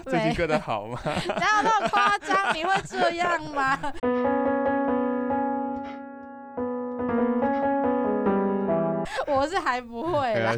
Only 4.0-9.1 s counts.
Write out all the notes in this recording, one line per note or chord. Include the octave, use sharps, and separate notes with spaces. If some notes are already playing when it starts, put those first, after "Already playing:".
B3
C#4
C#4
C#4
B3
C#4
B3
B3
A#3
B3
C#4
C#4
B3
G#3
G3
E3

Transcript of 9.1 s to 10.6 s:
我是还不会啦。